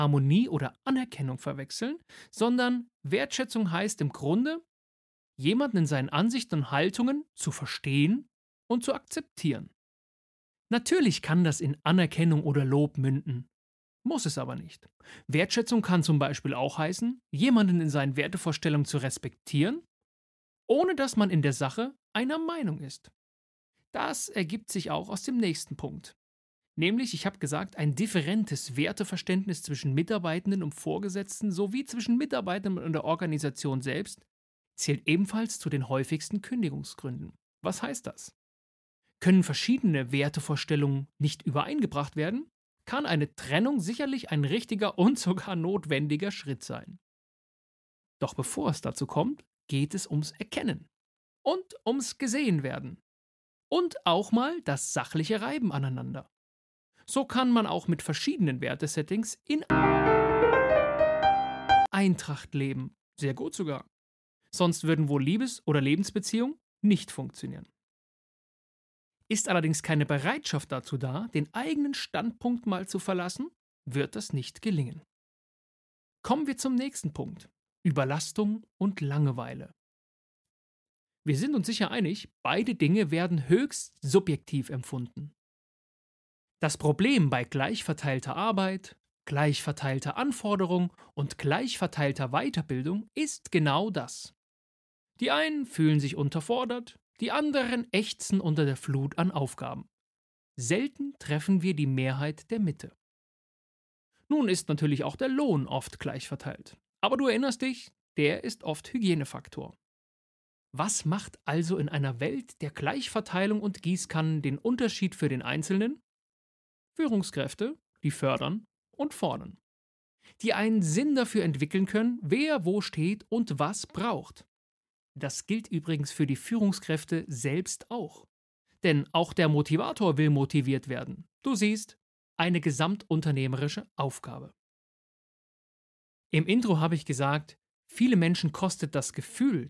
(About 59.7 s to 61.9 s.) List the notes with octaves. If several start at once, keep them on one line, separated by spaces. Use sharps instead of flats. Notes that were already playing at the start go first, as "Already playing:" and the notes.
Already playing: C2 C3 D#3
G4
A4
A4
A#4
C5
D#5
D5
D#5
G5
G5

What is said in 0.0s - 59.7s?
Harmonie oder Anerkennung verwechseln, sondern Wertschätzung heißt im Grunde, jemanden in seinen Ansichten und Haltungen zu verstehen und zu akzeptieren. Natürlich kann das in Anerkennung oder Lob münden, muss es aber nicht. Wertschätzung kann zum Beispiel auch heißen, jemanden in seinen Wertevorstellungen zu respektieren, ohne dass man in der Sache einer Meinung ist. Das ergibt sich auch aus dem nächsten Punkt. Nämlich, ich habe gesagt, ein differentes Werteverständnis zwischen Mitarbeitenden und Vorgesetzten sowie zwischen Mitarbeitern und der Organisation selbst zählt ebenfalls zu den häufigsten Kündigungsgründen. Was heißt das? Können verschiedene Wertevorstellungen nicht übereingebracht werden? Kann eine Trennung sicherlich ein richtiger und sogar notwendiger Schritt sein. Doch bevor es dazu kommt, geht es ums Erkennen und ums Gesehenwerden und auch mal das sachliche Reiben aneinander. So kann man auch mit verschiedenen Wertesettings in